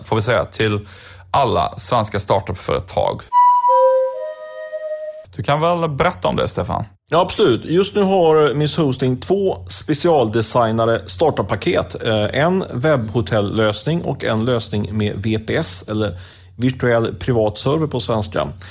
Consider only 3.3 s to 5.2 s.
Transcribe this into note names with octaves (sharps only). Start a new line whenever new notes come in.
B5
C5
D#5